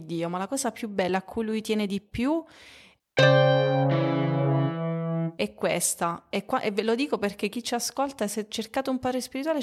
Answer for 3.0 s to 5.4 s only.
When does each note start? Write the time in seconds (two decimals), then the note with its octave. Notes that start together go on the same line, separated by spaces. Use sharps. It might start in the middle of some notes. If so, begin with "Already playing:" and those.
3.18 C#3 C5 D5 G5
3.91 E3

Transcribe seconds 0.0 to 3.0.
Dio, ma la cosa più bella a cui lui tiene di più è